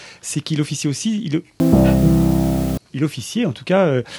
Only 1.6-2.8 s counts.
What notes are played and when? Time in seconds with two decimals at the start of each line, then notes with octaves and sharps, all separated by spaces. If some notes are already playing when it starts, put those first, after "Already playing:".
Already playing: E3 C4
1.72 C2
2.03 E3